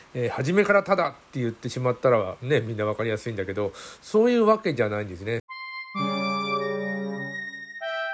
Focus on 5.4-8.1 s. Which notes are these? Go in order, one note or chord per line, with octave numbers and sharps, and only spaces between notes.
C6
C#3 G3 D6
A#6
E5 G5